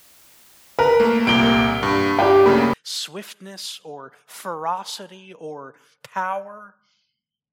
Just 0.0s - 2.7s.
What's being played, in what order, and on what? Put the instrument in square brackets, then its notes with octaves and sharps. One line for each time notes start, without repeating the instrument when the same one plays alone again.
[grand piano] A#4 [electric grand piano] B4
[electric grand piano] A3 A#3
[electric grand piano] C2 A#2 A#3 [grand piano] D7 G7
[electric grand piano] G2
[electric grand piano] G2 [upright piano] G4 D5 G5
[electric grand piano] C#3 A3 A#3 [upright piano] B5